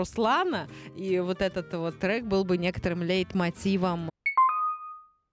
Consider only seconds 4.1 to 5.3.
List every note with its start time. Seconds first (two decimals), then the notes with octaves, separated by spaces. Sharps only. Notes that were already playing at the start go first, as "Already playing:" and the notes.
4.26 C#7
4.37 C6
4.49 D#6